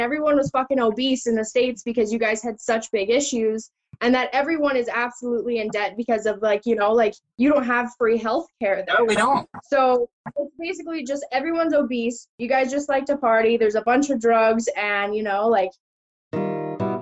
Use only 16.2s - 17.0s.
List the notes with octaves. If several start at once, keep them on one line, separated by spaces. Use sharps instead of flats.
D#3 G3 F4
B2 G3 B3 E4